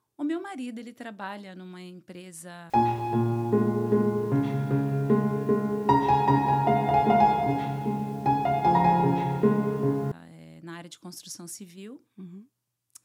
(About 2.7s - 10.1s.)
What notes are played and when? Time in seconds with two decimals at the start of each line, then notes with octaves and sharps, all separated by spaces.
2.74 A#2 G#5
3.13 A#2
3.53 G#3
3.92 G#3
4.32 C#3
4.71 C#3
5.10 G#3
5.49 G#3
5.89 C#3 A#5
6.08 G#5
6.28 C#3 A#5
6.48 G#5
6.67 G#3 F5
6.89 F5
6.94 G#5
7.06 G#3 F5
7.20 G#5
7.46 C#3
7.86 G#3
8.26 C#3 G#5
8.45 F5
8.65 F3 G#5
8.75 A#5
8.84 G#5
9.03 C#3
9.43 G#3
9.83 C#3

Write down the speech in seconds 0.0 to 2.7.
O meu marido, ele trabalha numa empresa